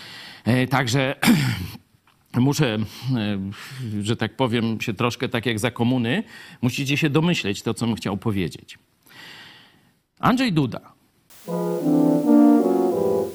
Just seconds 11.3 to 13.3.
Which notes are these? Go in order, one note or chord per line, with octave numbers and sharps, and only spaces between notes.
F3 G#3 B4
D3 E3 F3 C4 D4
A#3 B3 D4
F#3 A#3 B3 C#4 F4 F#4
F#2 A2 F3 G#3 G4 B4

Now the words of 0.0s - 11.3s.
E, Także muszę, e, że tak powiem, się troszkę tak jak za komuny, musicie się domyśleć to, co bym chciał powiedzieć. Andrzej Duda,